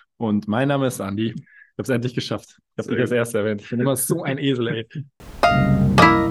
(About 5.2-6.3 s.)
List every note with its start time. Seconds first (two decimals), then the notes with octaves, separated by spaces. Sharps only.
5.43 F#1 C2 G3 D#5 F5
5.98 A#3 E4 A#4 D#5